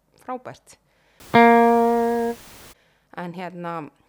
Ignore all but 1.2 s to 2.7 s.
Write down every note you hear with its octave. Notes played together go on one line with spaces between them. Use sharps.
A#3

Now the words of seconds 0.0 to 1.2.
frábært.